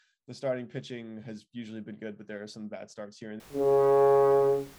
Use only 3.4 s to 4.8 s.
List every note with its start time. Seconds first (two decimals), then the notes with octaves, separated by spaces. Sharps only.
3.53 C#3